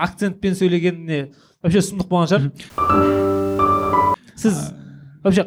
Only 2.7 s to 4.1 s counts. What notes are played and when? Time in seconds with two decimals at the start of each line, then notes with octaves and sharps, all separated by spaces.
2.78 D6
2.90 G2 G3 E6
3.59 D6
3.83 D6
3.93 B5